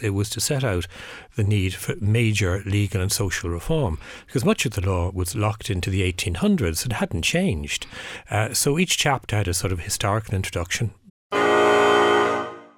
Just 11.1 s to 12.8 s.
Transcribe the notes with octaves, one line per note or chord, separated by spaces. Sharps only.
F#2 A#2 F3 G#3 D4 D#5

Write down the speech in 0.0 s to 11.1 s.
it was to set out the need for major legal and social reform, because much of the law was locked into the 1800s and hadn't changed. Uh, so each chapter had a sort of historical introduction,